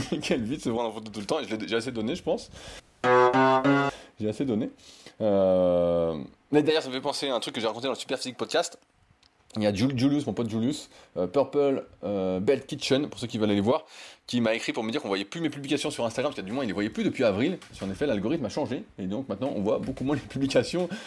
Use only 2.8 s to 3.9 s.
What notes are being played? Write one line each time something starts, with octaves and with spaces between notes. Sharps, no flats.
B2
C3
C#3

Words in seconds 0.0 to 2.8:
Quelle vie de se prendre en photo tout le temps. J'ai assez donné, je pense.